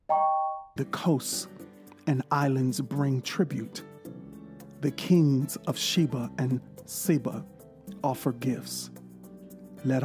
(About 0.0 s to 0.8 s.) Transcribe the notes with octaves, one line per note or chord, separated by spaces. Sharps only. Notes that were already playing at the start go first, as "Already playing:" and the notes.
D#5 G5 A#5 C#6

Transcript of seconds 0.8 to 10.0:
the coasts and islands bring tribute. The kings of Sheba and Seba offer gifts. Let